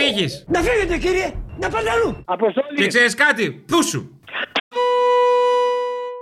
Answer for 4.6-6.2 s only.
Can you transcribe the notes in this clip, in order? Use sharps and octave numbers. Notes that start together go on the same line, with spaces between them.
B4 B5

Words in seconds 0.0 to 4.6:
φύγεις! Να φύγετε κύριε! Να πάτε αλλού! Αποστόλη! Και ξέρεις κάτι, πούσου!